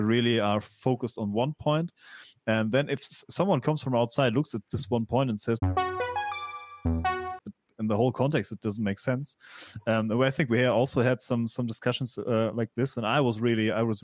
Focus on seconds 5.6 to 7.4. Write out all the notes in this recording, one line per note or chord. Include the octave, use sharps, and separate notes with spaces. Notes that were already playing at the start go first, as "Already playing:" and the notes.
F#2
F#4
B4
G#5
D6
E2
F#4